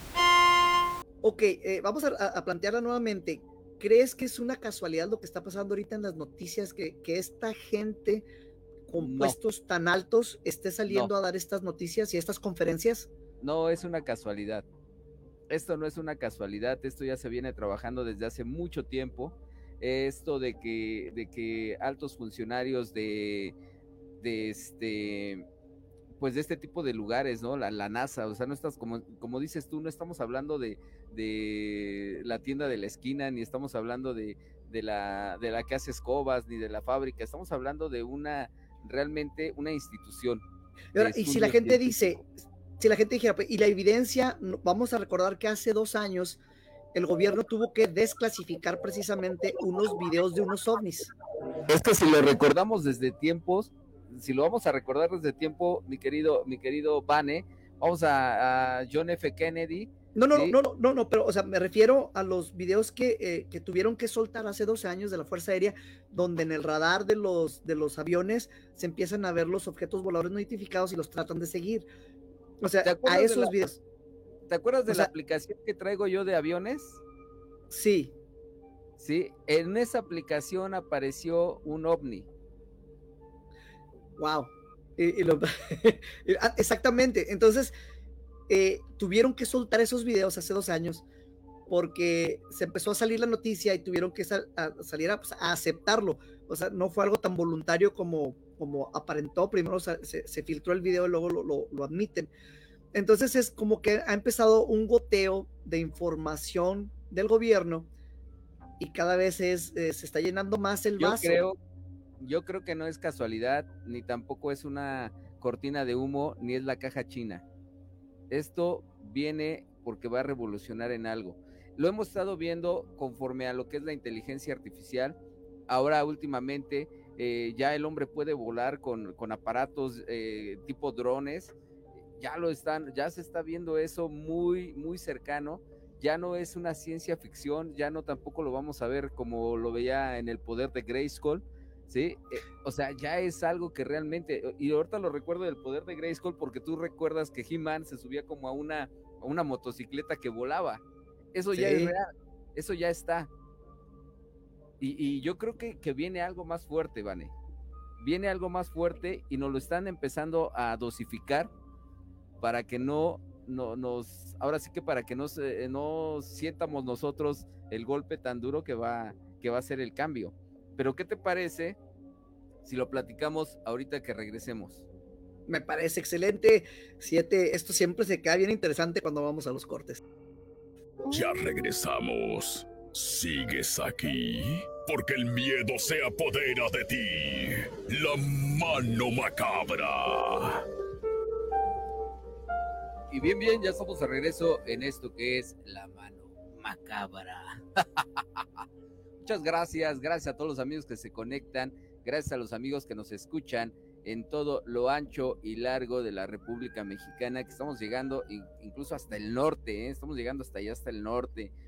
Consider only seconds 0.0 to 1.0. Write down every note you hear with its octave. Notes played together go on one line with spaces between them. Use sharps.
F4 C6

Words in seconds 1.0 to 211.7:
Ok, eh, vamos a, plantearla nuevamente. ¿Crees que es una casualidad lo que está pasando ahorita en las noticias, que, esta gente con puestos tan altos esté saliendo a dar estas noticias y estas conferencias? No, es una casualidad. Esto no es una casualidad, esto ya se viene trabajando desde hace mucho tiempo. Esto de que, de que altos funcionarios de, de este pues de este tipo de lugares, ¿no? La, NASA, o sea, no estás, como, como dices tú, no estamos hablando de, de la tienda de la esquina, ni estamos hablando de, de, la, de la que hace escobas, ni de la fábrica, estamos hablando de una, realmente una institución. Y, si la gente dice, si la gente dijera, pues, y la evidencia, vamos a recordar que hace dos años el gobierno tuvo que desclasificar precisamente unos videos de unos ovnis. Es que si lo recordamos desde tiempos, si lo vamos a recordar desde tiempo, mi querido, mi querido Bane, vamos a, John F. Kennedy. No, no, no, no, no, no, pero, o sea, me refiero a los videos que, eh, que, tuvieron que soltar hace 12 años de la Fuerza Aérea, donde en el radar de los, de los aviones se empiezan a ver los objetos voladores no identificados y los tratan de seguir. O sea, a esos videos. ¿Te acuerdas de la aplicación que traigo yo de aviones? Sí. Sí, en esa aplicación apareció un ovni. Wow. Ah, exactamente. Entonces, eh, tuvieron que soltar esos videos hace dos años porque se empezó a salir la noticia y tuvieron que salir pues, a, aceptarlo. O sea, no fue algo tan voluntario como, como aparentó. Primero se, filtró el video y luego lo, admiten. Entonces es como que ha empezado un goteo de información del gobierno y cada vez es, eh, se está llenando más el Yo vaso. creo, yo creo que no es casualidad, ni tampoco es una cortina de humo, ni es la caja china. Esto viene porque va a revolucionar en algo. Lo hemos estado viendo conforme a lo que es la inteligencia artificial. Ahora últimamente eh, ya el hombre puede volar con, con aparatos eh, tipo drones. Ya lo están, ya se está viendo eso muy, muy cercano. Ya no es una ciencia ficción, ya no tampoco lo vamos a ver como lo veía en el poder de Grayskull, ¿sí? Eh, o sea, ya es algo que realmente, y ahorita lo recuerdo del poder de Grayskull porque tú recuerdas que He-Man se subía como a una, a una motocicleta que volaba. Eso ya es real, eso ya está. Y, y yo creo que, que viene algo más fuerte, Vane. Viene algo más fuerte y nos lo están empezando a dosificar para que no, no nos, ahora sí que para que no, se- no sientamos nosotros el golpe tan duro que va, que va a ser el cambio. Pero ¿qué te parece si lo platicamos ahorita que regresemos? Me parece excelente. Siete, esto siempre se queda bien interesante cuando vamos a los cortes. Ya regresamos. ¿Sigues aquí? Porque el miedo se apodera de ti. La mano macabra. Y bien, bien, ya estamos de regreso en esto que es la mano macabra. Muchas gracias, gracias a todos los amigos que se conectan, gracias a los amigos que nos escuchan en todo lo ancho y largo de la República Mexicana, que estamos llegando in- incluso hasta el norte, ¿eh? estamos llegando hasta allá, hasta el norte.